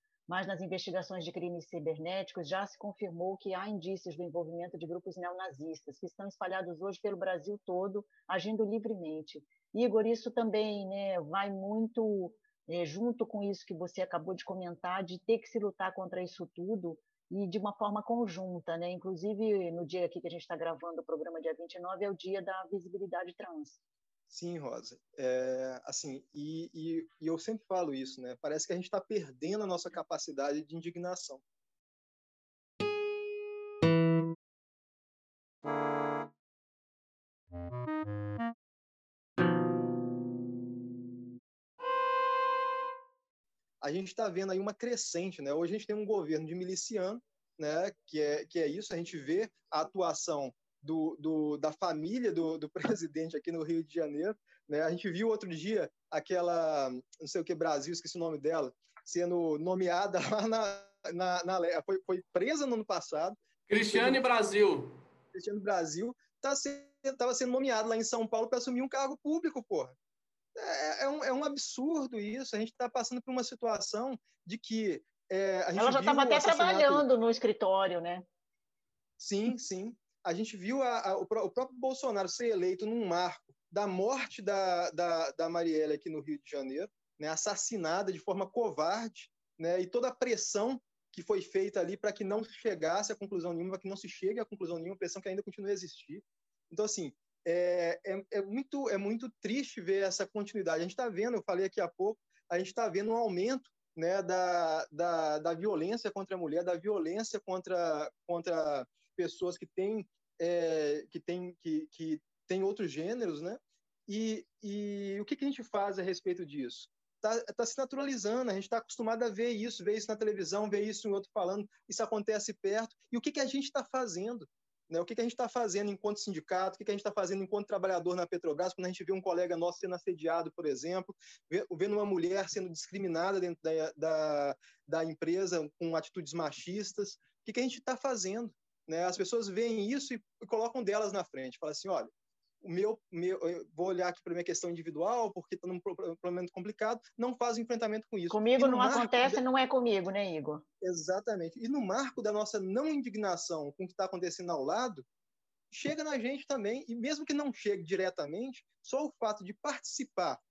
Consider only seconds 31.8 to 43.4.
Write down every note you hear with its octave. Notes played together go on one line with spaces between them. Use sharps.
G#4
E3
D3 A#3 E4 G#4
F2
B2
D#4
G#2
A#3
B2 D#3 F3 A#3
B4 C5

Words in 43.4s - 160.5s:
A gente está vendo aí uma crescente, né? Hoje a gente tem um governo de miliciano, né? Que é, que é isso, a gente vê a atuação do, do, da família do, do, presidente aqui no Rio de Janeiro. Né? A gente viu outro dia aquela, não sei o que, Brasil, esqueci o nome dela, sendo nomeada lá na. na, na foi, foi presa no ano passado. Cristiane Brasil. Cristiano Brasil, estava tá sendo nomeado lá em São Paulo para assumir um cargo público, porra. É, é, um, é um absurdo isso. A gente está passando por uma situação de que. É, Ela já estava até trabalhando no escritório, né? Sim, sim. A gente viu a, a, o, próprio Bolsonaro ser eleito num marco da morte da, da, da Marielle aqui no Rio de Janeiro, né, assassinada de forma covarde, né, e toda a pressão que foi feita ali para que não chegasse a conclusão nenhuma, para que não se chegue a conclusão nenhuma, pressão que ainda continua a existir. Então, assim, é, é, é, muito, é muito triste ver essa continuidade. A gente está vendo, eu falei aqui há pouco, a gente está vendo um aumento né, da, da, da violência contra a mulher, da violência contra, contra pessoas que têm, é, que têm, que, que têm outros gêneros, né? E, e o que, que a gente faz a respeito disso? está tá se naturalizando, a gente está acostumado a ver isso, ver isso na televisão, ver isso em outro falando, isso acontece perto. E o que, que a gente está fazendo? Né? O que, que a gente está fazendo enquanto sindicato, o que, que a gente está fazendo enquanto trabalhador na Petrobras, quando a gente vê um colega nosso sendo assediado, por exemplo, vendo uma mulher sendo discriminada dentro da, da, da empresa com atitudes machistas, o que, que a gente está fazendo? Né? As pessoas veem isso e colocam delas na frente, falam assim, olha, o meu, meu vou olhar aqui para a minha questão individual, porque está num problema complicado, não faz o enfrentamento com isso. Comigo não acontece, não é comigo, né, Igor? Exatamente. E no marco da nossa não indignação com o que está acontecendo ao lado, chega na gente também, e mesmo que não chegue diretamente, só o fato de participar